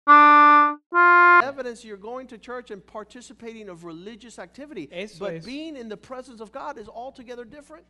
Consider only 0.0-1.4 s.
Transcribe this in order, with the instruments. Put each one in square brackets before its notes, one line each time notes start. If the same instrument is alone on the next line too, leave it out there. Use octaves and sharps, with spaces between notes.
[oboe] D4
F4